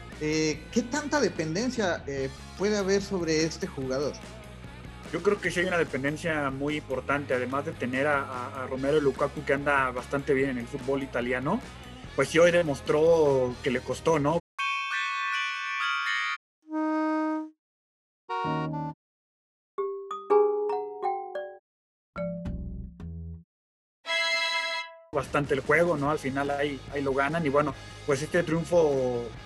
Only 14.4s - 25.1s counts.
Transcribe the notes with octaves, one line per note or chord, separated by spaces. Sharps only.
C#6 G6 C#7 D#7 E7 G7
D6 F#6 G6 A6 B6 C#7
F#6 D7 F#7
D#6 F6 G#6 D7 F#7
A6 A#6 C7 C#7 F#7 G7
D#4
F#4 A#4 A#5
D#2 D#3 C#4
D4
G4
D#6
D4 G4 G#4 B4 G#5 A#5
F#5 A#5
F#4 F#5 G5
D5
G#1 F3 D5
D#1 B1
E2
E5 B5 E6 G#6 C7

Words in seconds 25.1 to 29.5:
Bastante el juego, ¿no? Al final ahí, ahí lo ganan y bueno, pues este triunfo